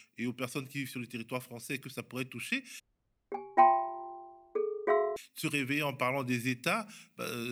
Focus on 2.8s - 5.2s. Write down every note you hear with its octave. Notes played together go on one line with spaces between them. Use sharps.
G4 G#5
F4 E5 G5 A5 A#5 C6
G#4 A4
F#4 G#4 E5 F5 C6 E6